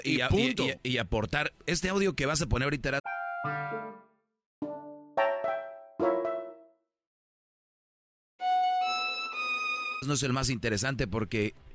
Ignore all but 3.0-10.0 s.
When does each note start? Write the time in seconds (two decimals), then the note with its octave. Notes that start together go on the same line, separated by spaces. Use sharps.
3.05 F5 G5
3.44 D3 G3
3.71 A3
4.62 D4
5.17 C#5 E5 G5 A5 A#5
5.44 E5 G5
6.00 E4 F4 A#4 C#5 E5
6.25 E5
8.42 F#5
8.84 E6
9.35 D#6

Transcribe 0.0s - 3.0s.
y, a- y- punto. y- y aportar. Este audio que vas a poner ahorita,